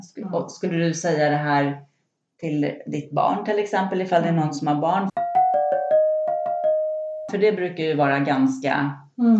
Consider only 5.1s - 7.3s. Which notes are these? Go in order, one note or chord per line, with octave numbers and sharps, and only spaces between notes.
F5
F#5
D5
C#5
D#5
F5
F5
D#5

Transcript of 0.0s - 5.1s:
Sk- Mm. och Skulle du säga det här till ditt barn till exempel ifall det är någon som har barn.